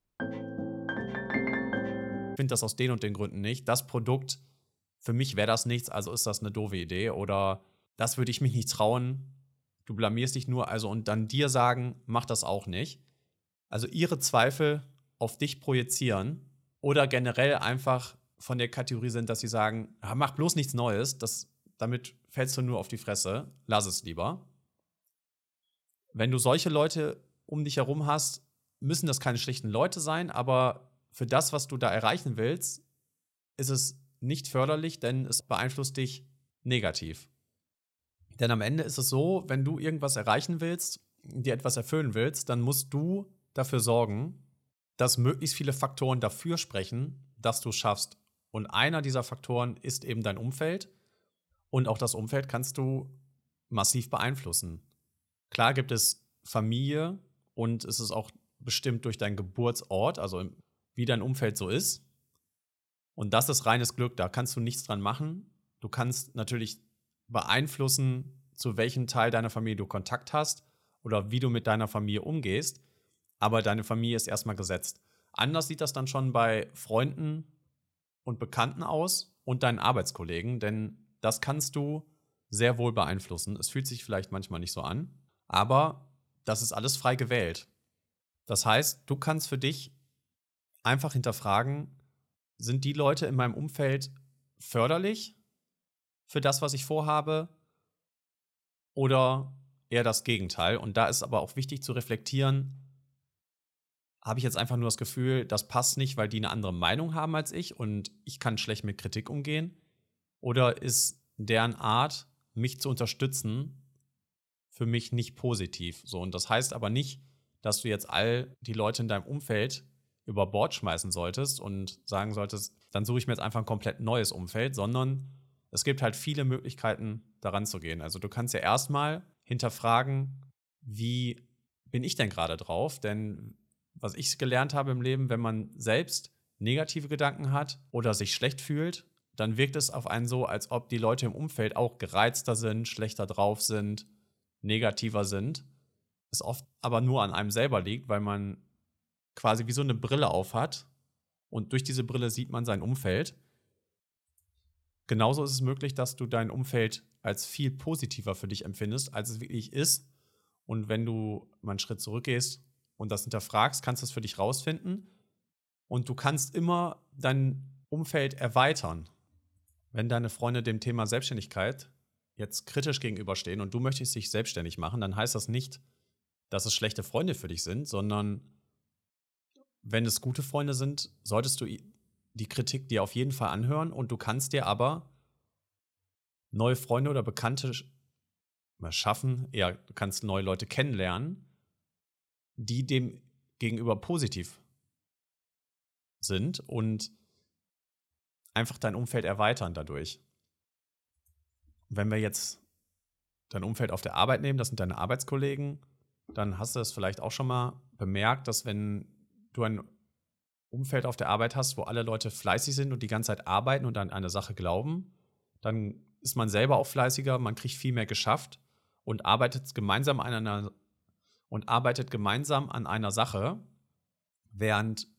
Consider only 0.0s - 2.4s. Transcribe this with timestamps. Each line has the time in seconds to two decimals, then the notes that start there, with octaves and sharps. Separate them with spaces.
0.20 A2 E3 A3 C4 G6
0.58 A2 E3 A3 C4
0.89 G6
0.96 C2 C3 A3 C4 A6
1.15 A6
1.30 A6
1.34 C2 C3 A3 C4 C7
1.47 C7
1.53 A6
1.72 A2 G3 C4 G6
2.12 A2 G3 C4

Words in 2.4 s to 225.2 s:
finde das aus den und den Gründen nicht. Das Produkt, für mich wäre das nichts, also ist das eine doofe Idee oder das würde ich mich nicht trauen. Du blamierst dich nur, also und dann dir sagen, mach das auch nicht. Also ihre Zweifel auf dich projizieren oder generell einfach von der Kategorie sind, dass sie sagen, mach bloß nichts Neues, das, damit fällst du nur auf die Fresse, lass es lieber wenn du solche Leute um dich herum hast, müssen das keine schlechten Leute sein, aber für das, was du da erreichen willst, ist es nicht förderlich, denn es beeinflusst dich negativ. Denn am Ende ist es so, wenn du irgendwas erreichen willst, dir etwas erfüllen willst, dann musst du dafür sorgen, dass möglichst viele Faktoren dafür sprechen, dass du es schaffst. Und einer dieser Faktoren ist eben dein Umfeld. Und auch das Umfeld kannst du massiv beeinflussen. Klar gibt es Familie und es ist auch bestimmt durch deinen Geburtsort, also wie dein Umfeld so ist. Und das ist reines Glück, da kannst du nichts dran machen. Du kannst natürlich beeinflussen, zu welchem Teil deiner Familie du Kontakt hast oder wie du mit deiner Familie umgehst, aber deine Familie ist erstmal gesetzt. Anders sieht das dann schon bei Freunden und Bekannten aus und deinen Arbeitskollegen, denn das kannst du sehr wohl beeinflussen. Es fühlt sich vielleicht manchmal nicht so an, aber das ist alles frei gewählt. Das heißt, du kannst für dich einfach hinterfragen, sind die Leute in meinem Umfeld förderlich für das, was ich vorhabe? Oder eher das Gegenteil. Und da ist aber auch wichtig zu reflektieren, habe ich jetzt einfach nur das Gefühl, das passt nicht, weil die eine andere Meinung haben als ich und ich kann schlecht mit Kritik umgehen? Oder ist deren Art, mich zu unterstützen, für mich nicht positiv? So, und das heißt aber nicht, dass du jetzt all die Leute in deinem Umfeld über Bord schmeißen solltest und sagen solltest, dann suche ich mir jetzt einfach ein komplett neues Umfeld, sondern es gibt halt viele Möglichkeiten, daran zu gehen. Also du kannst ja erstmal hinterfragen, wie bin ich denn gerade drauf? Denn was ich gelernt habe im Leben, wenn man selbst negative Gedanken hat oder sich schlecht fühlt, dann wirkt es auf einen so, als ob die Leute im Umfeld auch gereizter sind, schlechter drauf sind, negativer sind. Es oft aber nur an einem selber liegt, weil man quasi wie so eine Brille aufhat und durch diese Brille sieht man sein Umfeld. Genauso ist es möglich, dass du dein Umfeld als viel positiver für dich empfindest, als es wirklich ist. Und wenn du mal einen Schritt zurückgehst und das hinterfragst, kannst du es für dich rausfinden. Und du kannst immer dein Umfeld erweitern. Wenn deine Freunde dem Thema Selbstständigkeit jetzt kritisch gegenüberstehen und du möchtest dich selbstständig machen, dann heißt das nicht, dass es schlechte Freunde für dich sind, sondern wenn es gute Freunde sind, solltest du die Kritik dir auf jeden Fall anhören und du kannst dir aber neue Freunde oder Bekannte schaffen, ja, du kannst neue Leute kennenlernen, die dem gegenüber positiv sind und einfach dein Umfeld erweitern dadurch. Wenn wir jetzt dein Umfeld auf der Arbeit nehmen, das sind deine Arbeitskollegen, dann hast du es vielleicht auch schon mal bemerkt, dass wenn du ein Umfeld auf der Arbeit hast, wo alle Leute fleißig sind und die ganze Zeit arbeiten und an eine Sache glauben, dann ist man selber auch fleißiger, man kriegt viel mehr geschafft und arbeitet gemeinsam an einer und arbeitet gemeinsam an einer Sache, während